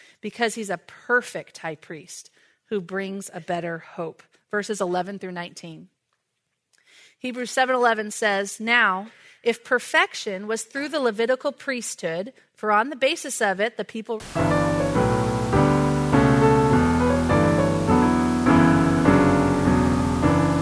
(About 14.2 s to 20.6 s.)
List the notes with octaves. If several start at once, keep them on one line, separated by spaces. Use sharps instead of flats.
G1 G2 E3 E5
D5
D5
C#5
B1 A2 F#3 B4
D2 D3 G3 B3 G4
C#2 B2 A3 C#4
A4
E1 E2 B2
B4
C#5
G1 G2 E3 A3 D5
D5
C#5
E2 D3 F#3 B3 A4
E4
G1 F#2 C#3 E3 B3 E4
G1 F#2 C#3 F#3 D4
E1 E2 C#3 F#3
F#1 F#2 E3 D4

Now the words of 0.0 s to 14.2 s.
because he's a perfect high priest who brings a better hope verses 11 through 19. Hebrews 7:11 says, "Now, if perfection was through the Levitical priesthood, for on the basis of it the people